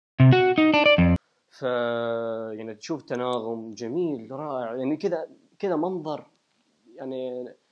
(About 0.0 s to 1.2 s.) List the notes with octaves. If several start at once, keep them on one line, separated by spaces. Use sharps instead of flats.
C3
F#4
D#4
D4
D5
F2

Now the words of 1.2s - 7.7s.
ف يعني تشوف تناغم جميل رائع. يعني كذا كذا منظر يعني